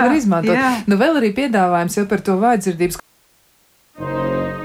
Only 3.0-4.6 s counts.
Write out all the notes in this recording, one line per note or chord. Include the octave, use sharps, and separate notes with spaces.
F#1 D#4 C5